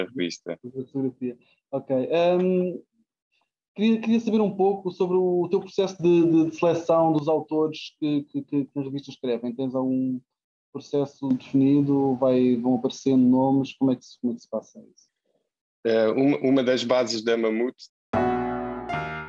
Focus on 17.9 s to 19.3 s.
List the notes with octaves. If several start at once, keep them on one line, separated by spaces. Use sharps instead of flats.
A#1 B2 F#4 E5
D#2 F5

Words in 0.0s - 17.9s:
revista. Ok. Um, queria, queria, saber um pouco sobre o teu processo de, de seleção dos autores que, que, que, que as revistas escrevem. Tens algum processo definido? Vai, vão aparecendo nomes? Como é que se, como é que se passa isso? Uh, uma, uma, das bases da Mamute